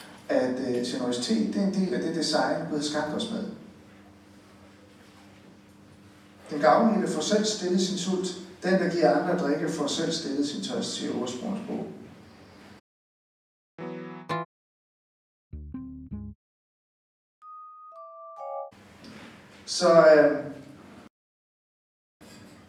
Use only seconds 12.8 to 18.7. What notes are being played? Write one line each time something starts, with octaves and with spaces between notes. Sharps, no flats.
E3 F#3 B3
E3 F4
D2
D1 C4
C#2 G2 G#3
D#6
E5 D6
C#5 D#5 F5 G5 G#5 D6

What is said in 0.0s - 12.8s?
at øh, generositet det er en del af det design, Gud har skabt os med. Den gavmilde får selv stillet sin sult. Den, der giver andre drikke, får selv stillet sin tørst, siger ordsprogens bog.